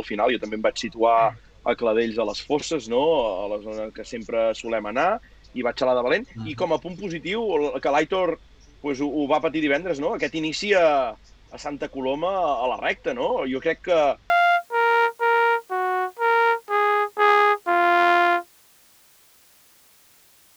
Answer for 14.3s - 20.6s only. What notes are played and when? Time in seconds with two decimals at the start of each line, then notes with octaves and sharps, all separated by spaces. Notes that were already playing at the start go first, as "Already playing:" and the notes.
Already playing: F5
14.72 A#4
15.21 A#4
15.71 F#4
16.19 A#4
16.70 G#4
17.19 G#4
17.68 F4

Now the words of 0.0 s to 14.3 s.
al final jo també em vaig situar a Cladells a les Fosses, no? a la zona que sempre solem anar, i vaig a la de Valent. Mm. I com a punt positiu, que l'Aitor pues, ho, ho va patir divendres, no? aquest inici a, a Santa Coloma a la recta. No? Jo crec que,